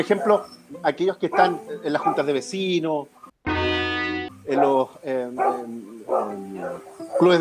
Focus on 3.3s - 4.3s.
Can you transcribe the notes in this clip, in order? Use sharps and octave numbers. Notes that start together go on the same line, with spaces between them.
F2 B3 D#4 F#4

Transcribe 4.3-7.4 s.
en los clubes